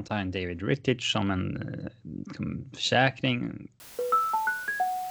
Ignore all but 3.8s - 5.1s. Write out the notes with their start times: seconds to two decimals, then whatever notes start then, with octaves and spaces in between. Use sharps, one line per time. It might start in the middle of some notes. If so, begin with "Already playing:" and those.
3.99 B4
4.12 E6
4.33 A5
4.47 F#6
4.68 G#6
4.80 F#5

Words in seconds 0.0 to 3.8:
tar en David Rittich som en uh, försäkring.